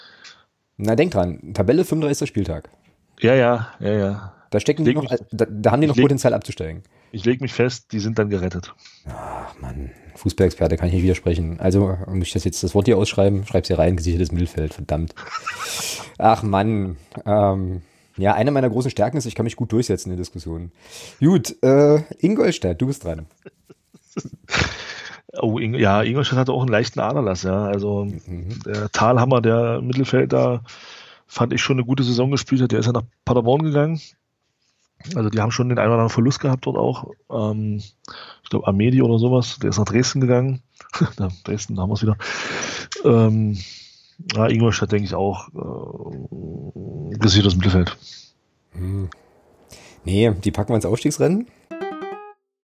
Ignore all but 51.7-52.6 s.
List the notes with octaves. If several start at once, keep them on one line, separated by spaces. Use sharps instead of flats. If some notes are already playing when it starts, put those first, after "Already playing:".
E4
G4
D#4
G4
G#4